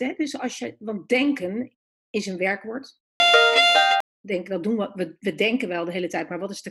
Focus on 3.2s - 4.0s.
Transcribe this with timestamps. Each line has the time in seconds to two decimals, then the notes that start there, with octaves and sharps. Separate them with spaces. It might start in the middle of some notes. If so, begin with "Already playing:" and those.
Already playing: F5
3.33 A#4 D#5
3.54 F5
3.75 D#5 G5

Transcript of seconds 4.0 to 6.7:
Denk, dat doen we, we, we denken wel de hele tijd, maar wat is de